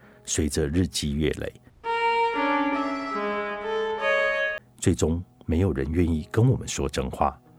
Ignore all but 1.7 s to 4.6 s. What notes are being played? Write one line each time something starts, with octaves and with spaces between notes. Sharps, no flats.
A#4
C#4 D4
E5
G#3
A4
C#5 D#5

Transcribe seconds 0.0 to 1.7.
随着日积月累，